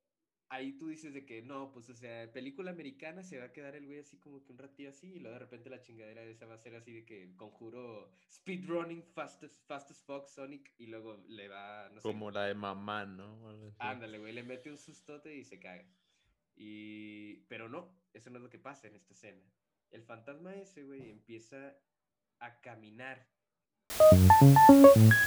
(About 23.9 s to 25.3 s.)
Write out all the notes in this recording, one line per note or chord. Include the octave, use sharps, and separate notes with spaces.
D#5
F#2
A5
C#3
A5
C#4
C#5
A2
G#6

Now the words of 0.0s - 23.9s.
ahí tú dices de que no, pues o sea, película americana se va a quedar el güey así como que un ratillo así y luego de repente la chingadera esa va a ser así de que conjuro speedrunning fastest, fastest Fox Sonic y luego le va, no sé. Como la de mamá, ¿no? Ándale, güey, le mete un sustote y se caga. Y, pero no, eso no es lo que pasa en esta escena. El fantasma ese, güey, empieza a caminar